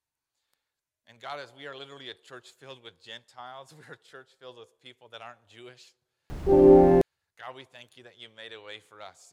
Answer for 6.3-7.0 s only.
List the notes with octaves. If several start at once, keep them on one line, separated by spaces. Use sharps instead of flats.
C3 F3 D4 G4